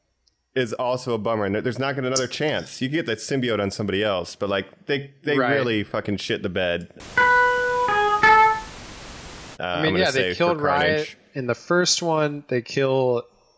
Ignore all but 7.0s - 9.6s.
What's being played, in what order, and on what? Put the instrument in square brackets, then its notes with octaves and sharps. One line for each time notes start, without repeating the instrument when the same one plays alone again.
[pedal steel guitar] B4
G#4
A4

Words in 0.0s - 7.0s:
is also a bummer. And there's not going to another chance. You get that symbiote on somebody else, but like they they Right. really fucking shit the bed.